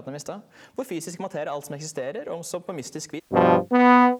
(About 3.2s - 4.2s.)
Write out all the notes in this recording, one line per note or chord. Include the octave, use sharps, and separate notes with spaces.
G2 B2 F3
B3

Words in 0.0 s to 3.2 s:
pratet om i stad, hvor fysisk materie er alt som eksisterer, og som på mystisk